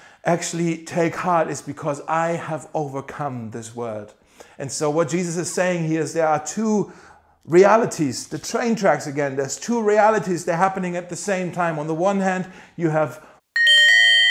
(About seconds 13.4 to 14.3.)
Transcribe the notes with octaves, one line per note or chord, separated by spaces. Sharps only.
A#6
G7
A#6
B6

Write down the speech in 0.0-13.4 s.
actually take heart is because I have overcome this world. And so, what Jesus is saying here is there are two realities, the train tracks again. There's two realities, they're happening at the same time. On the one hand, you have